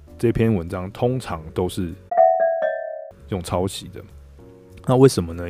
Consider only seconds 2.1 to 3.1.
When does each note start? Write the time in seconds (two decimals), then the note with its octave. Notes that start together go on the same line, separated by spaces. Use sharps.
2.11 F5
2.17 E5 F#5
2.40 D5 E5
2.62 C#5 D#5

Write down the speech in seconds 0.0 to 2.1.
这篇文章，通常都是